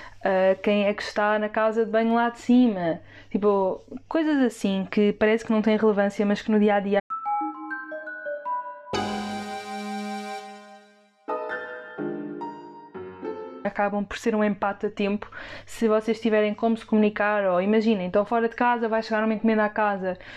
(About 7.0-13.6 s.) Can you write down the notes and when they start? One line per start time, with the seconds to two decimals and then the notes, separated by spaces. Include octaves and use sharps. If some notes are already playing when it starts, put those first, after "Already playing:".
7.10 E6
7.26 G#5
7.41 D#4
7.54 C6
7.71 G6
7.91 D#5
8.07 F#6
8.26 D5
8.45 B5
8.93 G1 G#3 G#4 F#5 G5
11.28 A4 B4 D#5 A5 D#6
11.49 F6 G6 A6
11.98 D#3 F3 G#3 D4
12.41 A#5
12.95 F#2
13.22 C4 A4